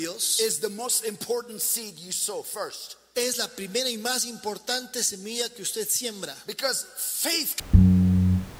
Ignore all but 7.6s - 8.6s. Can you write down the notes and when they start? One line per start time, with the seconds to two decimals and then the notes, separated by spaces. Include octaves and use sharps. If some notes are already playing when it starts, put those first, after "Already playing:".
7.73 F#2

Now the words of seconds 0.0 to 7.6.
Dios is the most important seed you sow first. Es la primera y más importante semilla que usted siembra. Because faith